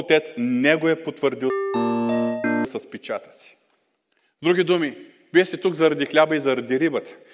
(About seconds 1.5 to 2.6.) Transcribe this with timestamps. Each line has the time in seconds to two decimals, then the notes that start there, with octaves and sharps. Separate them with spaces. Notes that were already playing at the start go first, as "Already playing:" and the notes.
Already playing: G4
1.74 A#2 A5
2.09 D#5
2.44 A#2 D4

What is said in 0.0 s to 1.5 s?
Отец не го е потвърдил